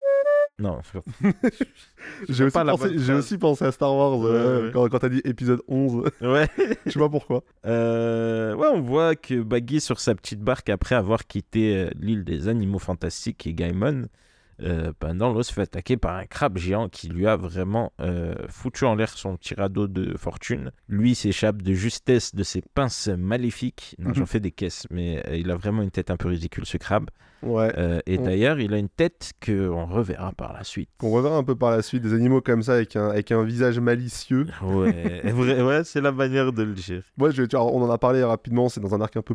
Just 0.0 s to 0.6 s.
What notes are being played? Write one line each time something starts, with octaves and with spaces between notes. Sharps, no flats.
C#5
D5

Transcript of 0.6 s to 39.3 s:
Non, J'ai aussi, pensé- bonne j'ai phrase. aussi pensé à Star Wars euh, Ouais, quand, quand t'as dit épisode 11. ouais. Je sais pas pourquoi. Euh, ouais, on voit que Baggy sur sa petite barque après avoir quitté euh, l'île des animaux fantastiques et Gaimon, euh, pendant l'eau se fait attaquer par un crabe géant qui lui a vraiment euh, foutu en l'air son petit radeau de fortune. Lui s'échappe de justesse de ses pinces maléfiques. Non, Mhm. j'en fais des caisses, mais euh, il a vraiment une tête un peu ridicule ce crabe. Ouais. Euh, et On- d'ailleurs, il a une tête que on reverra par la suite. Qu'on reverra un peu par la suite des animaux comme ça avec un, avec un visage malicieux. Ouais, ouais c'est la manière de le dire. Moi, je, tu vois, on en a parlé rapidement, c'est dans un arc un peu